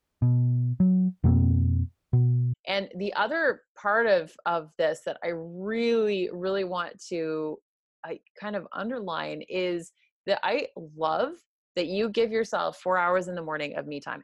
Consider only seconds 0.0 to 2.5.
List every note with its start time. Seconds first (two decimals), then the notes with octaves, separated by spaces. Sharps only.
0.22 B2
0.80 F#3
1.24 F2 B2 A#3 C4
2.13 B2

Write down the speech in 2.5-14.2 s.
And the other part of of this that I really really want to I kind of underline is that I love that you give yourself four hours in the morning of me time.